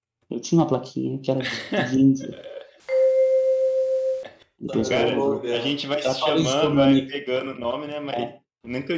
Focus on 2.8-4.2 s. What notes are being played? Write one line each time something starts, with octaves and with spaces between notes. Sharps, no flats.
C5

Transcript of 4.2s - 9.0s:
Depois Cara, A gente vai se chamando, vai pegando o nome, né? Mas É. nunca